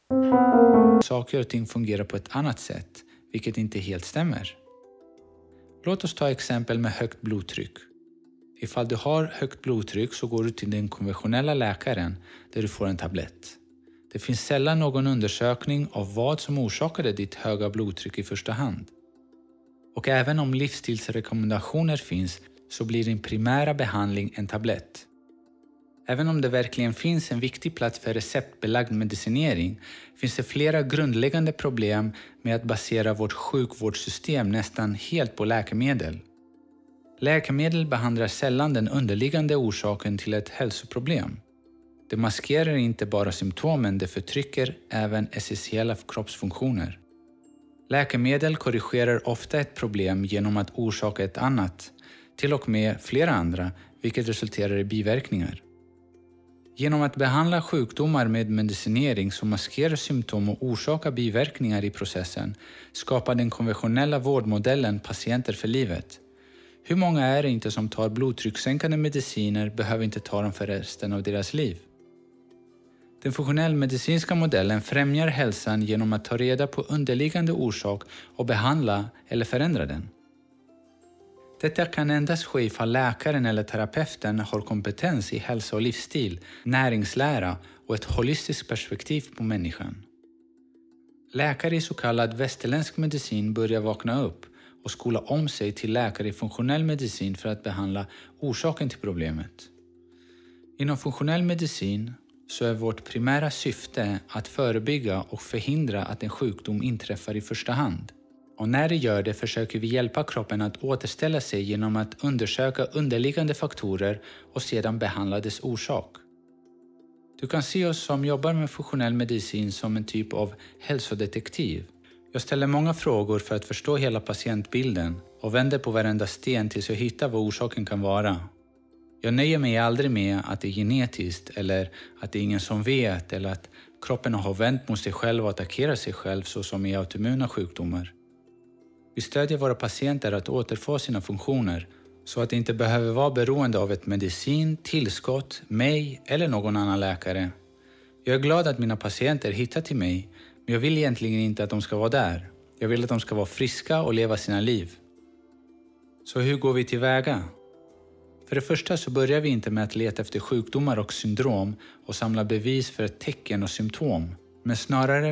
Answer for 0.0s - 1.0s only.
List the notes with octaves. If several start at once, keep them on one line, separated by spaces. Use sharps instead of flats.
C4
B3
A#3
A3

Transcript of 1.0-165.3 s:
saker och ting fungerar på ett annat sätt, vilket inte helt stämmer. Låt oss ta exempel med högt blodtryck. Ifall du har högt blodtryck så går du till den konventionella läkaren där du får en tablett. Det finns sällan någon undersökning av vad som orsakade ditt höga blodtryck i första hand. Och även om livsstilsrekommendationer finns så blir din primära behandling en tablett. Även om det verkligen finns en viktig plats för receptbelagd medicinering finns det flera grundläggande problem med att basera vårt sjukvårdssystem nästan helt på läkemedel. Läkemedel behandlar sällan den underliggande orsaken till ett hälsoproblem. Det maskerar inte bara symptomen, det förtrycker även essentiella kroppsfunktioner. Läkemedel korrigerar ofta ett problem genom att orsaka ett annat, till och med flera andra, vilket resulterar i biverkningar. Genom att behandla sjukdomar med medicinering som maskerar symptom och orsakar biverkningar i processen skapar den konventionella vårdmodellen patienter för livet. Hur många är det inte som tar blodtryckssänkande mediciner behöver inte ta dem för resten av deras liv? Den funktionellmedicinska modellen främjar hälsan genom att ta reda på underliggande orsak och behandla eller förändra den. Detta kan endast ske ifall läkaren eller terapeuten har kompetens i hälsa och livsstil, näringslära och ett holistiskt perspektiv på människan. Läkare i så kallad västerländsk medicin börjar vakna upp och skola om sig till läkare i funktionell medicin för att behandla orsaken till problemet. Inom funktionell medicin så är vårt primära syfte att förebygga och förhindra att en sjukdom inträffar i första hand. Och när det gör det försöker vi hjälpa kroppen att återställa sig genom att undersöka underliggande faktorer och sedan behandla dess orsak. Du kan se oss som jobbar med funktionell medicin som en typ av hälsodetektiv. Jag ställer många frågor för att förstå hela patientbilden och vänder på varenda sten tills jag hittar vad orsaken kan vara. Jag nöjer mig aldrig med att det är genetiskt eller att det är ingen som vet eller att kroppen har vänt mot sig själv och attackerar sig själv så som i autoimmuna sjukdomar. Vi stödjer våra patienter att återfå sina funktioner så att de inte behöver vara beroende av ett medicin, tillskott, mig eller någon annan läkare. Jag är glad att mina patienter hittar till mig, men jag vill egentligen inte att de ska vara där. Jag vill att de ska vara friska och leva sina liv. Så hur går vi tillväga? För det första så börjar vi inte med att leta efter sjukdomar och syndrom och samla bevis för ett tecken och symptom, men snarare